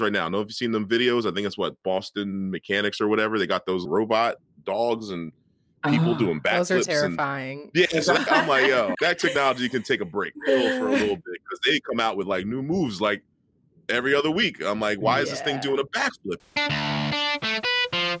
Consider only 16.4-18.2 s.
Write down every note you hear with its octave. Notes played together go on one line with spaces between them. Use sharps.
D4
D2
D4
A3
B4
F3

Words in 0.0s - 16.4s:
right now. I know if you've seen them videos. I think it's what Boston Mechanics or whatever. They got those robot dogs and people oh, doing backflips. Those are terrifying. And, yeah, it's like, I'm like, yo, that technology can take a break for a little bit because they come out with like new moves like every other week. I'm like, why yeah. is this thing doing a backflip?